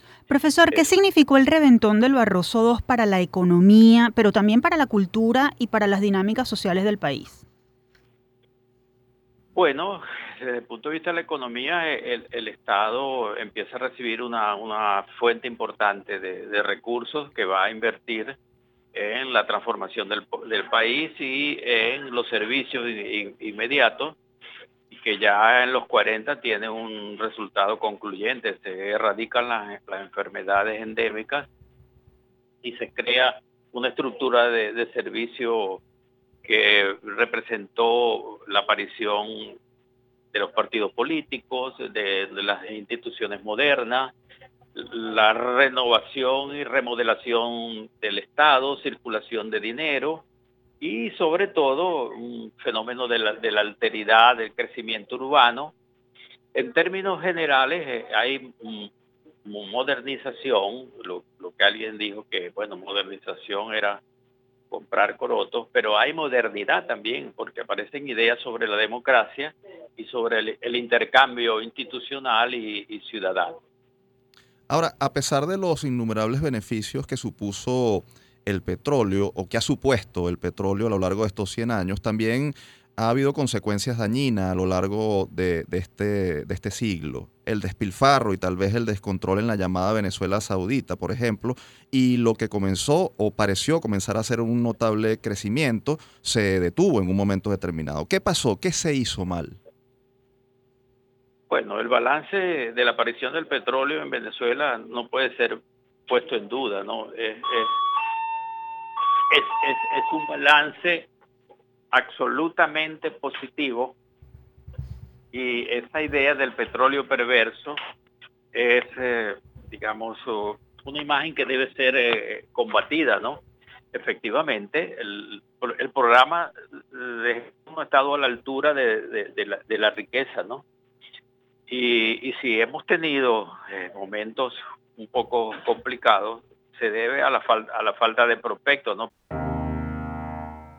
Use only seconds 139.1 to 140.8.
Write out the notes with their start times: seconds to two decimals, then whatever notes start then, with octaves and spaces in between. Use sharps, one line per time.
139.31 D#2 C3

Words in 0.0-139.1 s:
Profesor, ¿qué eh, significó el reventón del Barroso II para la economía, pero también para la cultura y para las dinámicas sociales del país? Bueno, desde el punto de vista de la economía, el, Estado empieza a recibir una, fuente importante de recursos que va a invertir en la transformación del, país y en los servicios inmediatos y que ya en los 40 tiene un resultado concluyente, se erradican las, enfermedades endémicas y se crea una estructura de, servicio que representó la aparición de los partidos políticos, de las instituciones modernas, la renovación y remodelación del Estado, circulación de dinero y sobre todo un fenómeno de la, alteridad, del crecimiento urbano. En términos generales eh, hay modernización, lo, lo, que alguien dijo que, bueno, modernización era comprar corotos, pero hay modernidad también, porque aparecen ideas sobre la democracia y sobre el, intercambio institucional y ciudadano. Ahora, a pesar de los innumerables beneficios que supuso el petróleo o que ha supuesto el petróleo a lo largo de estos 100 años, también ha habido consecuencias dañinas a lo largo de, este, de este siglo. El despilfarro y tal vez el descontrol en la llamada Venezuela Saudita, por ejemplo, y lo que comenzó o pareció comenzar a ser un notable crecimiento, se detuvo en un momento determinado. ¿Qué pasó? ¿Qué se hizo mal? Bueno, el balance de la aparición del petróleo en Venezuela no puede ser puesto en duda, ¿no? Es, un balance absolutamente positivo y esa idea del petróleo perverso es, eh, digamos, una imagen que debe ser eh, combatida, ¿no? Efectivamente, el, programa no ha estado a la altura de, la, de la riqueza, ¿no? Y, si hemos tenido eh, momentos un poco complicados, se debe a la, a la falta de prospectos, ¿no?